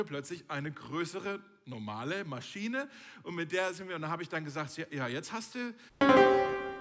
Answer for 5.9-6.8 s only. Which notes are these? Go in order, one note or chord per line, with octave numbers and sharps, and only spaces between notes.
C#4
C4
G4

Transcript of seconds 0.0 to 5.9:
plötzlich eine größere normale Maschine und mit der sind wir. Und da habe ich dann gesagt, ja, jetzt hast du